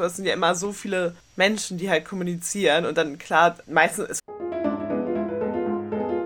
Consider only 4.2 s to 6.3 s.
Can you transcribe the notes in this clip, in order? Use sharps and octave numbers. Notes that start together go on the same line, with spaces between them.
G#4
F4
E4
G#2 D4
E4
G#3 B3 D4
F4
G#2 E4
B4
G#3 B3 A4
F4
G#2
G#3 B3 G#4 A4
F4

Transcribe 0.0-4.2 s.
Es sind ja immer so viele Menschen, die halt kommunizieren und dann klar, meistens, es